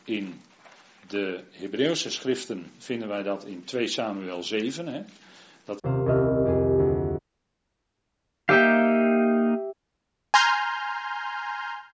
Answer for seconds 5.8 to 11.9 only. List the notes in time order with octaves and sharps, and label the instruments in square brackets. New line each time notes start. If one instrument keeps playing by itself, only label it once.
[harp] D#1 C3 C5 F5
D#1 C2 D#5 E5 F6
F2 G4 G#4 D#7
D2
[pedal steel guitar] A#3 D#4 F5 [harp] G4 E5 G5
[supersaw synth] G#5 A#5 C6 F6 G6